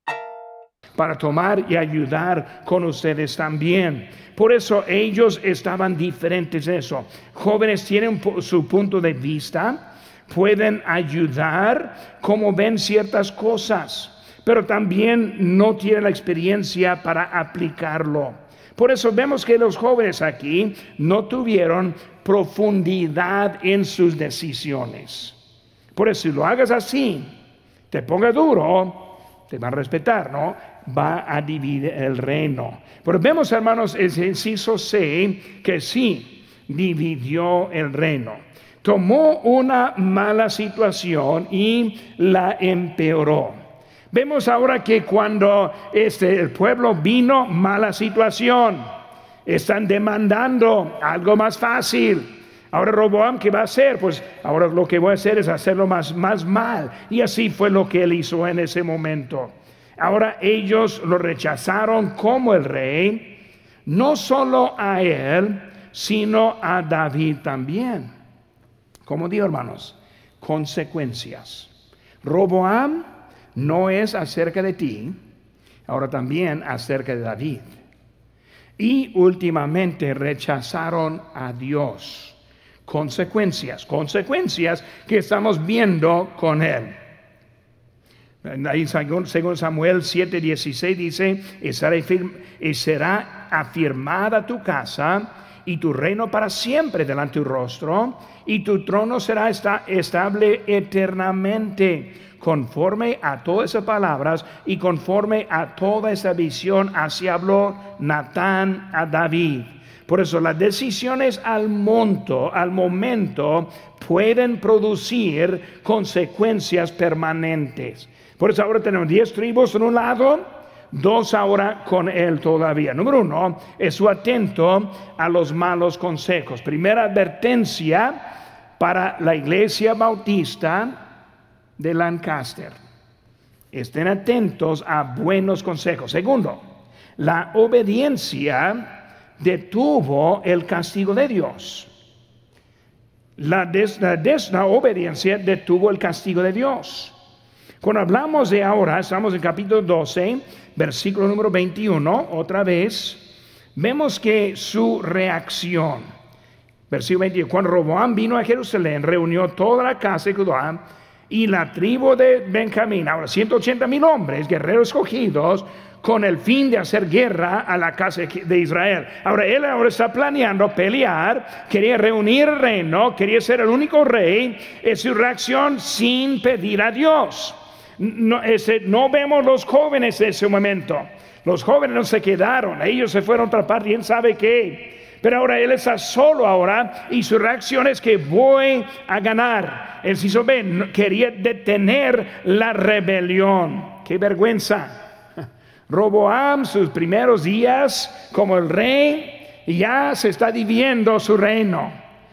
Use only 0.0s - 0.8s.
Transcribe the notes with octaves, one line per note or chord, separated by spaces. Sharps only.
A#4 C5 E5 F5 A5 A#5